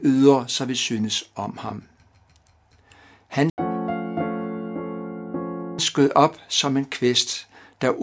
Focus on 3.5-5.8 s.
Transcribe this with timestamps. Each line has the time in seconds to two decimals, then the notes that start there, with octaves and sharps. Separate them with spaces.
3.58 F3 A3 C#4 F#5
3.88 F5
4.17 F3 A3 C#4 F5
4.76 F3 A3 C#4
5.34 F3 A3 C#4